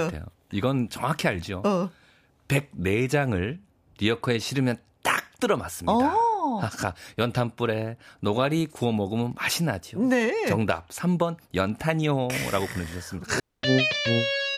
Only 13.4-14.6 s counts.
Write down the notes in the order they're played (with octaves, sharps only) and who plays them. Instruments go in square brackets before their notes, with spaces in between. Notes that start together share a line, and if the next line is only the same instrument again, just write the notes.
[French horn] C3 [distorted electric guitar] D5
[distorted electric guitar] D#5
D5
[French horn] A#2 [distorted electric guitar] C#5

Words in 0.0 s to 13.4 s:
같아요. 이건 정확히 알죠. 어. 104장을 리어커에 실으면 딱 들어맞습니다. 어. 아까 연탄불에 노가리 구워 먹으면 맛이 나죠. 네. 정답 3번 연탄이요 라고 보내주셨습니다.